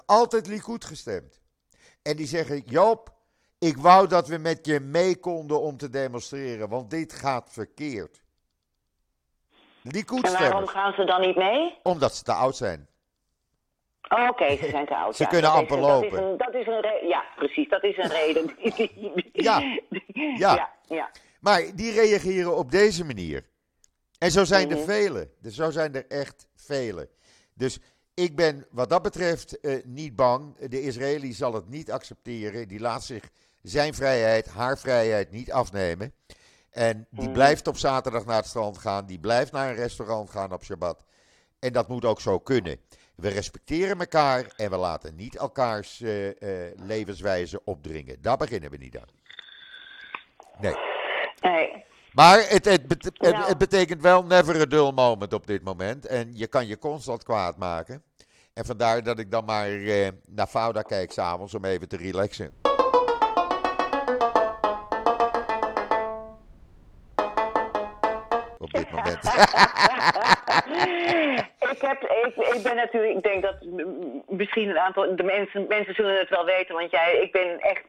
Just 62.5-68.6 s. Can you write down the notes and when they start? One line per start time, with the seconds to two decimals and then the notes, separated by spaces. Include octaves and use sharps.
62.65 C#5
62.79 C5
62.94 B4
63.08 A#4
63.22 A4
63.37 F4
63.51 F#4
63.64 F#4
63.79 F#4
63.93 C#4
64.08 B3
64.21 A#3
64.35 A3
64.64 G#3
64.92 A3
65.06 A#3
65.20 A#3
65.34 A#3
65.49 A3
65.63 A3
65.77 G#3
65.91 A3
67.19 G#3
67.37 A3
67.55 A3
67.75 G#3
68.03 A3
68.32 A#3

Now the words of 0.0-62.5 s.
Altijd Likud gestemd. En die zeggen, Joop, ik wou dat we met je mee konden om te demonstreren. Want dit gaat verkeerd. En waarom gaan ze dan niet mee? Omdat ze te oud zijn. Oh, Oké, ze zijn te oud. Ze ja. kunnen amper dat lopen. Is een, dat is een re- ja, precies. Dat is een reden. Ja. Ja. ja. ja. Maar die reageren op deze manier. En zo zijn er Mhm. velen. Dus zo zijn er echt velen. Dus ik ben wat dat betreft eh, niet bang. De Israëli zal het niet accepteren. Die laat zich zijn vrijheid, haar vrijheid niet afnemen. En die Mhm. blijft op zaterdag naar het strand gaan. Die blijft naar een restaurant gaan op Shabbat. En dat moet ook zo kunnen. We respecteren elkaar en we laten niet elkaars eh, levenswijze opdringen. Daar beginnen we niet aan. Nee. Nee. Maar het, het, bet- het, het betekent wel never a dull moment op dit moment. En je kan je constant kwaad maken. En vandaar dat ik dan maar eh, naar Fouda kijk s'avonds om even te relaxen